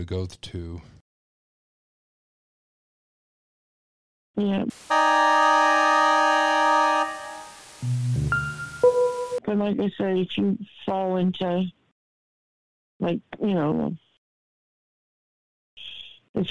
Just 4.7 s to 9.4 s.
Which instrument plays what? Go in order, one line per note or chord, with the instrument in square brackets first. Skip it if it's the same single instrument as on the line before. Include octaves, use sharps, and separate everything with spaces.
[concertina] D#4 D5 G5 G#5 A#5 D#6
[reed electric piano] B2
D2
F6
B4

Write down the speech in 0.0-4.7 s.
go to. Yeah,